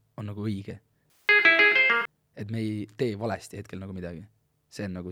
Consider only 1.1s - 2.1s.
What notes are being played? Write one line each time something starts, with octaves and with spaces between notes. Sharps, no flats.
G#4
E4
G#4
C5
A#3